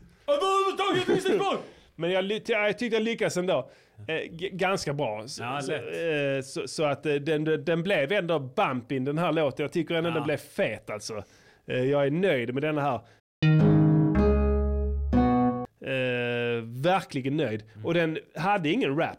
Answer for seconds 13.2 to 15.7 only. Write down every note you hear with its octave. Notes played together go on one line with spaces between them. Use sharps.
D#3
G#2 C#3
C#2 G#3 G#4
B2 F#4